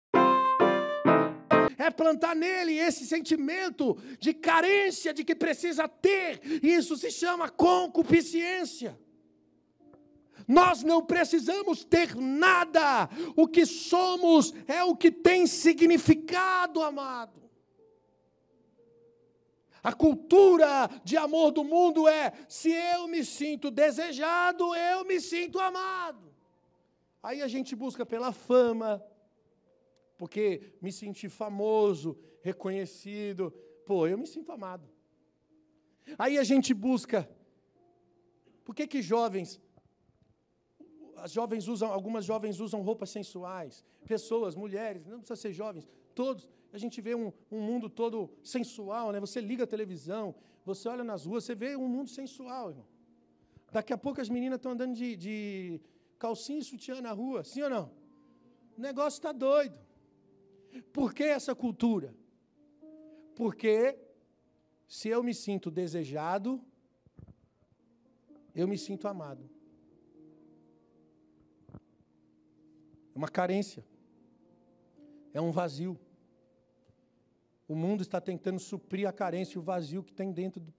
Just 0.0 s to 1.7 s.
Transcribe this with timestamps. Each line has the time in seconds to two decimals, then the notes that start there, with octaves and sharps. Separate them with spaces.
0.14 G3 C4 F4 C5
0.59 G3 C4 F4 D5
1.05 C3 E3 A3 C4 D#4
1.51 C3 A3 C4 D#4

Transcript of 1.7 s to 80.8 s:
É plantar nele esse sentimento de carência, de que precisa ter. Isso se chama concupiscência. Nós não precisamos ter nada. O que somos é o que tem significado, amado. A cultura de amor do mundo é: se eu me sinto desejado, eu me sinto amado. Aí a gente busca pela fama, porque me sentir famoso, reconhecido, pô, eu me sinto amado. Aí a gente busca, por que que jovens as jovens usam, algumas jovens usam roupas sensuais, pessoas, mulheres, não precisa ser jovens, todos. A gente vê um, um mundo todo sensual, né? Você liga a televisão, você olha nas ruas, você vê um mundo sensual, irmão. Daqui a pouco as meninas estão andando de, de calcinha e sutiã na rua, sim ou não? O negócio está doido. Por que essa cultura? Porque se eu me sinto desejado, eu me sinto amado. É uma carência. É um vazio. O mundo está tentando suprir a carência e o vazio que tem dentro